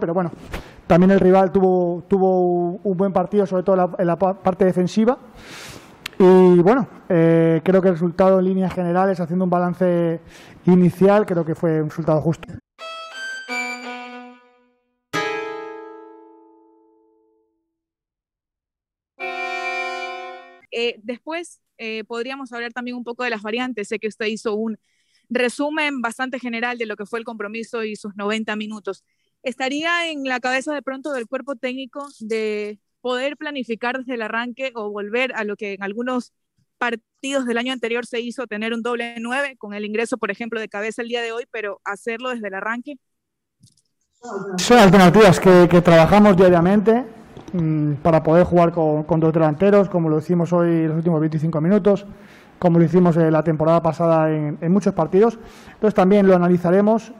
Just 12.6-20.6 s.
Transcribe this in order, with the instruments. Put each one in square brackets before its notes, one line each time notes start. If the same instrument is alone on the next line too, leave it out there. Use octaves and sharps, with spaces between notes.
[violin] E5
G6
B3 D7
B3
[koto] E4 G#4 A4 D#5
[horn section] C4 F4 F#4 [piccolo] D7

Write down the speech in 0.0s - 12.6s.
Pero bueno, también el rival tuvo, tuvo un buen partido, sobre todo en la, en la parte defensiva. Y bueno, eh, creo que el resultado en líneas generales, haciendo un balance inicial, creo que fue un resultado justo.